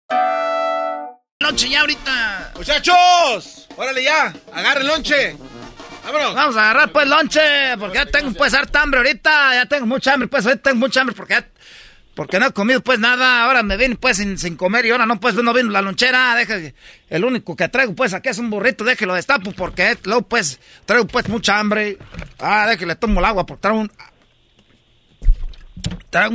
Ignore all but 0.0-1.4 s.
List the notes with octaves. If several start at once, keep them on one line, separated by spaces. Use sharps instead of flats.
B3 D4 E5 G6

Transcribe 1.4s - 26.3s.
lonche ya ahorita. Muchachos, órale ya, agarre el lonche. Vámonos. Vamos a agarrar pues lonche, porque ya tengo pues harta hambre ahorita. Ya tengo mucha hambre, pues ahorita tengo mucha hambre porque ya- Porque no he comido pues nada, ahora me vine pues sin, sin comer y ahora no pues no vino la lonchera, deja el único que traigo pues aquí es un burrito, déjelo destapo porque luego pues traigo pues mucha hambre. Ah, déjale tomo el agua porque traigo un traigo